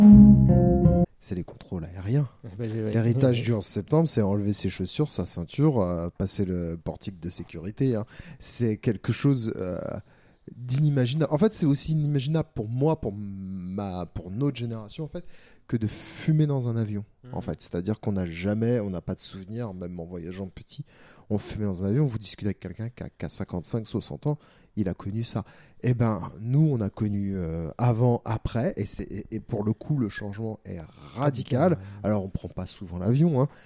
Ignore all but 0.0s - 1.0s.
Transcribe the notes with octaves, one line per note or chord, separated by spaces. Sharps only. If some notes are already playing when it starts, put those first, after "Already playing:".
Already playing: G#3
C2
F3
F3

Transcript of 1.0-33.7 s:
c'est les contrôles aériens. bah, j'ai- ouais. L'héritage du 11 septembre, c'est enlever ses chaussures, sa ceinture, euh, passer le portique de sécurité. hein. C'est quelque chose. euh, d'inimaginable. En fait, c'est aussi inimaginable pour moi, pour ma, pour notre génération, en fait, que de fumer dans un avion. En fait, c'est-à-dire qu'on n'a jamais, on n'a pas de souvenir, même en voyageant petit, on fumait dans un avion, vous discutez avec quelqu'un qui a, qui a 55, 60 ans, il a connu ça. Eh ben, nous, on a connu euh, avant, après, et, c'est, et, et pour le coup, le changement est radical. Alors, on prend pas souvent l'avion, hein,